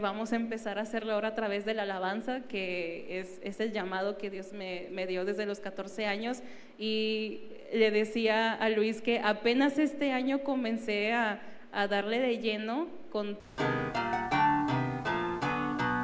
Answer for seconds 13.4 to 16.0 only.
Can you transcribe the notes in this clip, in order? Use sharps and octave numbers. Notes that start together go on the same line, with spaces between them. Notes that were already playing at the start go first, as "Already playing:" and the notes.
C3 D#3 G#3 B3
A#2 G3 A#3 F5
F#5
D3 F#3 A3 G5
C3 D#3 B3
A#2 F3 A3
D3 F#3 B3 G#5
B2 F#3 B3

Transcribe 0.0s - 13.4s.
vamos a empezar a hacerlo ahora a través de la alabanza, que es, es el llamado que Dios me, me, dio desde los 14 años. Y le decía a Luis que apenas este año comencé a, a darle de lleno con